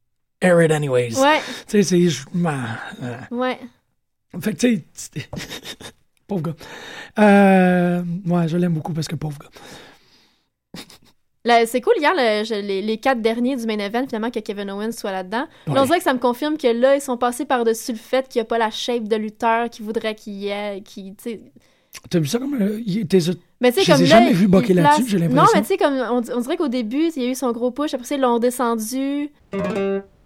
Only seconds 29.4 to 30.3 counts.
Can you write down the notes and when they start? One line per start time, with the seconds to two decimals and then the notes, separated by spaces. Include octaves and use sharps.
29.53 G3
29.59 F2
29.64 F#3
29.70 A3
29.76 G3